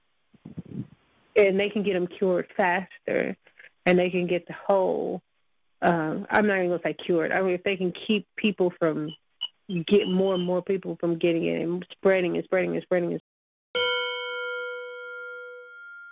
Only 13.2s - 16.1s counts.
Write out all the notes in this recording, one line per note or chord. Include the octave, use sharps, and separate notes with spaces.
B4 F6 C#7 F#7 G7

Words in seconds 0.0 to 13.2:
and they can get them cured faster, and they can get the whole. Um, I'm not even gonna say cured. I mean, if they can keep people from get more and more people from getting it and spreading and spreading and spreading and